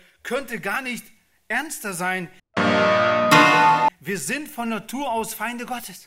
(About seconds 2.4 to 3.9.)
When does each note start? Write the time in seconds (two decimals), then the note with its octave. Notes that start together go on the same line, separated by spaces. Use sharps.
2.57 G2 A#2 F3 D#5
3.31 B3 D4 F4 F#4 A5